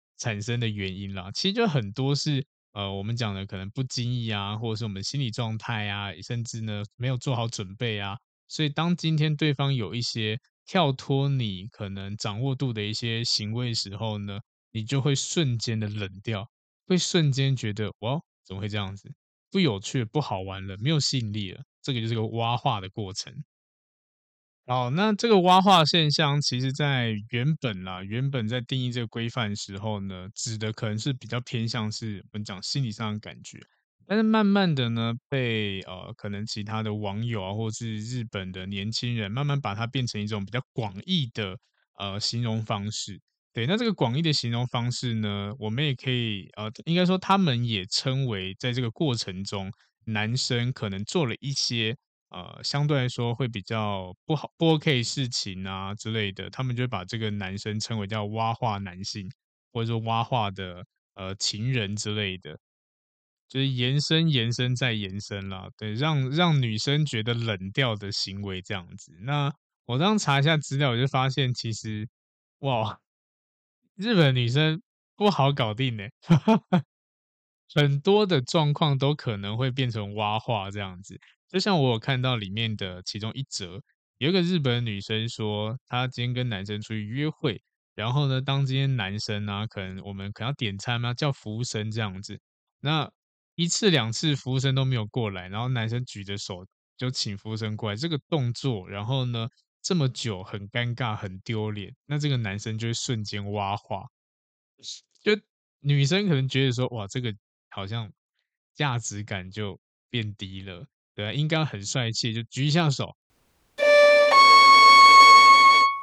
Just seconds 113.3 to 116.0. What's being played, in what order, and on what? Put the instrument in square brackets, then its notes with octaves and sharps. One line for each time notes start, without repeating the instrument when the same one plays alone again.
[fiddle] D5
C#6